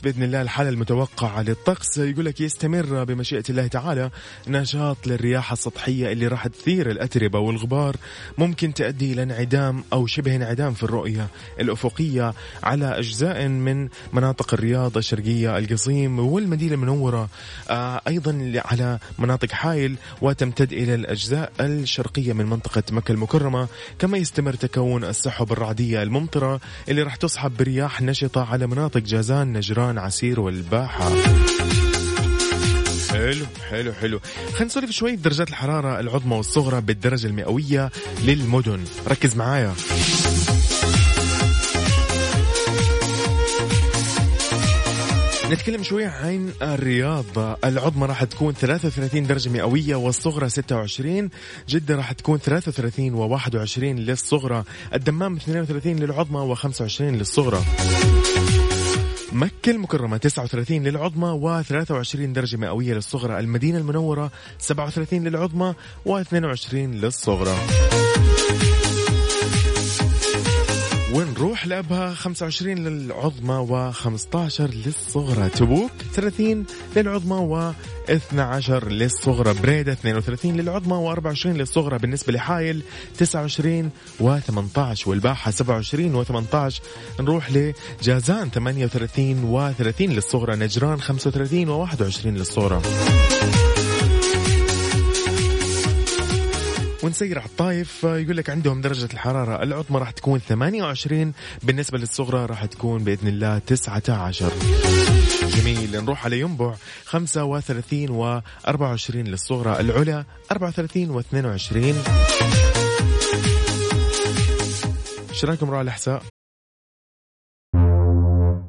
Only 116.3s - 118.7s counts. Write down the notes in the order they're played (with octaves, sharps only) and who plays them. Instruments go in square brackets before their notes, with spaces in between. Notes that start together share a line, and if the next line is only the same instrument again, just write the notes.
[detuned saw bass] F2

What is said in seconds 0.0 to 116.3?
بإذن الله الحالة المتوقعة للطقس يقول لك يستمر بمشيئة الله تعالى نشاط للرياح السطحية اللي راح تثير الأتربة والغبار. ممكن تؤدي إلى انعدام أو شبه انعدام في الرؤية الأفقية على أجزاء من مناطق الرياض الشرقية القصيم والمدينة المنورة. آه أيضا على مناطق حائل وتمتد إلى الأجزاء الشرقية من منطقة مكة المكرمة. كما يستمر تكون السحب الرعدية الممطرة اللي راح تصحب برياح نشطة على مناطق جازان نجران عسير والباحة. حلو حلو حلو. خلينا نسولف شوي درجات الحرارة العظمى والصغرى بالدرجة المئوية للمدن. ركز معايا. نتكلم شوي عن الرياض. العظمى راح تكون 33 درجة مئوية والصغرى 26 جدة راح تكون 33 و21 للصغرى. الدمام 32 للعظمى و25 للصغرى. مكة المكرمة 39 للعظمى و23 درجة مئوية للصغرى المدينة المنورة 37 للعظمى و22 للصغرى. ونروح لأبها 25 للعظمى و15 للصغرى. تبوك 30 للعظمى و 12 للصغرى بريدة 32 للعظمى و24 للصغرى. بالنسبة لحايل 29 و18 والباحة 27 و18 نروح لجازان 38 و30 للصغرى. نجران 35 و21 للصغرى. ونسير على الطايف يقول لك عندهم درجة الحرارة العظمى راح تكون 28 بالنسبة للصغرى راح تكون بإذن الله 19 جميل نروح على ينبع 35 و 24 للصغرى العلا 34 و 22 إيش رأيكم نروح الأحساء؟